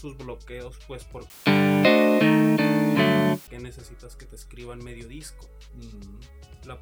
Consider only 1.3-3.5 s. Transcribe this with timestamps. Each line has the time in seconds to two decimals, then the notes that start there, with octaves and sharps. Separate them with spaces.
1.47 G2 D3 G3
1.85 A3 D4 F#4 C5 D#5
2.21 D#3 A3 D#4
2.58 D#3 A3 D4
2.95 G2 D3 F#3 A3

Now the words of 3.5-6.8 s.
qué necesitas que te escriban medio disco? Mm, La